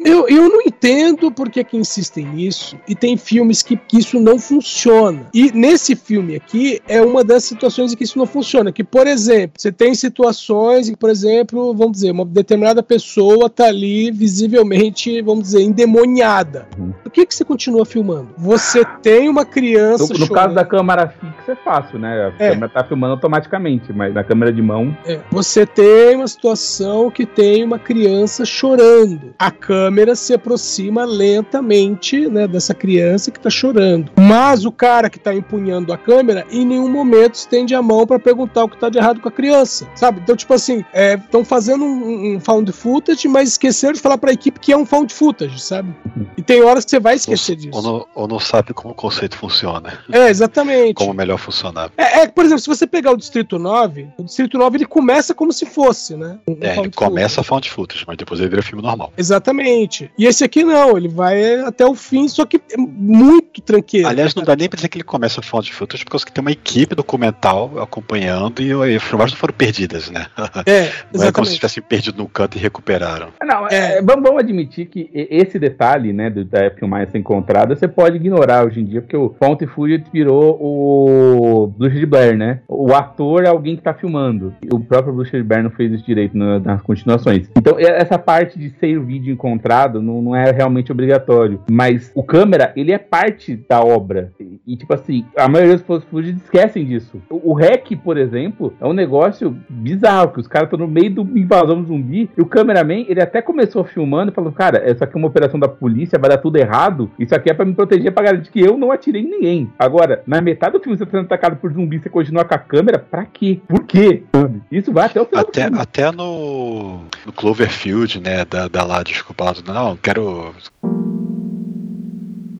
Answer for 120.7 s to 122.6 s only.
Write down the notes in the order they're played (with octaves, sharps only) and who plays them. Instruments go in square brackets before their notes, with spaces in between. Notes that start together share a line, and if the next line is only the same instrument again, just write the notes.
[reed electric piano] F3 G3 A3 A#3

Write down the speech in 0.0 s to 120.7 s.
Eu, eu não entendo por que, que insistem nisso, e tem filmes que, que isso não funciona. E nesse filme aqui é uma das situações em que isso não funciona. Que, por exemplo, você tem situações em que, por exemplo, vamos dizer, uma determinada pessoa tá ali visivelmente, vamos dizer, endemoniada. Uhum. Por que, que você continua filmando? Você tem uma criança. No, no caso da câmera fixa é fácil, né? A É. câmera tá filmando automaticamente, mas na câmera de mão. É, você tem uma situação que tem uma criança chorando. A câmera se aproxima lentamente né, dessa criança que está chorando. Mas o cara que está empunhando a câmera, em nenhum momento estende a mão para perguntar o que está de errado com a criança. Sabe? Então, tipo assim, estão fazendo um, um found footage, mas esqueceram de falar para a equipe que é um found footage, sabe? E tem horas que você você vai esquecer disso. Ou não, ou não sabe como o conceito funciona. É, exatamente. Como melhor funcionar. É, é, por exemplo, se você pegar o Distrito 9, o Distrito 9 ele começa como se fosse, né? Um É, ele começa a found footage, mas depois ele vira filme normal. Exatamente. E esse aqui não, ele vai até o fim, só que é muito tranqueiro. Aliás, não dá nem pra dizer que ele começa a found footage, porque tem uma equipe documental acompanhando e, e as filmagens não foram perdidas, né? É, Não é como se tivessem perdido no canto e recuperaram. Não, é, vamos, vamos admitir que esse detalhe, né, da filmagem ser encontrada, você pode ignorar hoje em dia, porque o Found Footage virou o Bruxa de Blair, né? O ator é alguém que tá filmando. O próprio Bruxa de Blair não fez isso direito na- nas continuações. Então, essa parte de ser o vídeo encontrado não, não é realmente obrigatório. Mas o câmera, ele é parte da obra. E, tipo assim, a maioria dos Found Footage esquecem disso. O, o REC, por exemplo, é um negócio bizarro, que os caras estão no meio do invasão zumbi, e o cameraman, ele até começou filmando falou, cara, essa aqui é uma operação da polícia, vai dar tudo errado, isso aqui é pra me proteger, pra garantir que eu não atirei em ninguém. Agora, na metade do filme você tá sendo atacado por zumbi, você continua com a câmera, pra quê? Por quê? Isso vai até o final Até, filme. até no, no Cloverfield, né, da, da lá, desculpa, lá, não, quero,